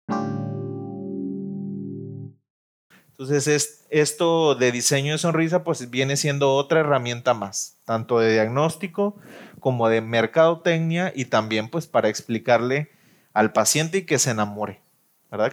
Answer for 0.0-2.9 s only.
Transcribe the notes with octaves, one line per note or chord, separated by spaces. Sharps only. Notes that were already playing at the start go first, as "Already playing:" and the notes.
A2 D3 G3 C#4 F4 G4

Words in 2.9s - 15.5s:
entonces, esto de diseño de sonrisa, pues viene siendo otra herramienta más, tanto de diagnóstico como de mercadotecnia y también pues para explicarle al paciente y que se enamore, ¿verdad?